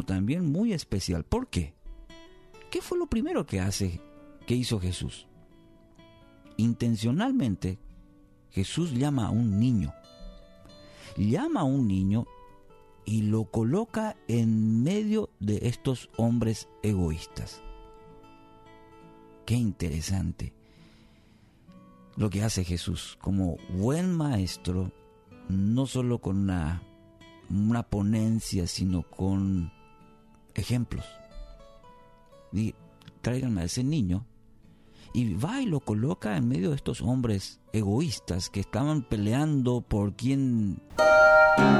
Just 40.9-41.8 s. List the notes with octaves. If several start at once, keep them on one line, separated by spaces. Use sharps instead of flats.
D#5 G5 A#5 F6
C#2 C3 F#4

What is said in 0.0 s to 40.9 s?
también muy especial. ¿Por qué? ¿Qué fue lo primero que hace ¿Qué hizo Jesús? Intencionalmente, Jesús llama a un niño. Llama a un niño y lo coloca en medio de estos hombres egoístas. Qué interesante lo que hace Jesús como buen maestro, no solo con una, una ponencia, sino con ejemplos. tráiganme a ese niño y va y lo coloca en medio de estos hombres egoístas que estaban peleando por quién